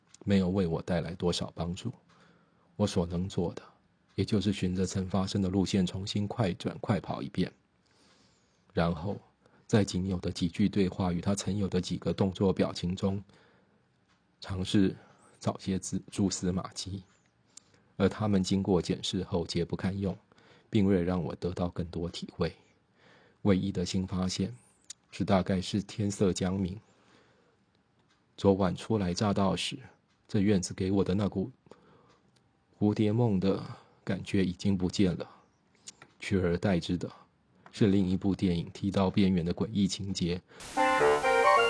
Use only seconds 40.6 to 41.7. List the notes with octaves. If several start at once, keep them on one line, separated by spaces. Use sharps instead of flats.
C4 D4
D2 D3
C4 A#4 G5
C5 D5 G5 A#5 C6 C#6
A#2 F5 F6